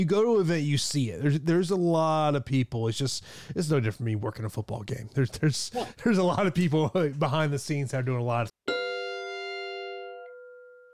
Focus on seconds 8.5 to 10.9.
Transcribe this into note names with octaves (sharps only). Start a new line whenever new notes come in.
G4 B4 F5 F6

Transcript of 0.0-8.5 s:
you go to an event, you see it. There's there's a lot of people. It's just it's no different from me working a football game. There's there's there's a lot of people behind the scenes that are doing a lot of